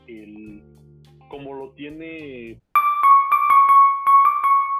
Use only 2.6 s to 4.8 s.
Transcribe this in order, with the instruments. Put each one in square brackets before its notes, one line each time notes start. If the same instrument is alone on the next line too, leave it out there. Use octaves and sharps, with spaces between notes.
[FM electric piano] D6
C#6
D6
C#6
C#6
C#6
D6
C#6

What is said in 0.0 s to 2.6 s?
el como lo tiene